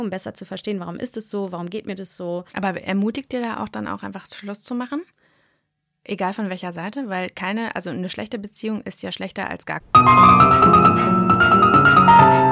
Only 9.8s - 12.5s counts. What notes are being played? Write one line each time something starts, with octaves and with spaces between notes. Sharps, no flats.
B2 D#6
C6
F#3 C6
D6
D#6
C3 E6
E6
F3 G#3 E6
D#6
A#2 E6
F#3
A#2 E6
F6
G3 E6
D#6
C#3 E6
F6
F#3 D#6
A#5
C3 A5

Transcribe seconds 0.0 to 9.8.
um besser zu verstehen, warum ist es so, warum geht mir das so. Aber ermutigt dir da auch dann auch einfach Schluss zu machen? Egal von welcher Seite, weil keine, also eine schlechte Beziehung ist ja schlechter als gar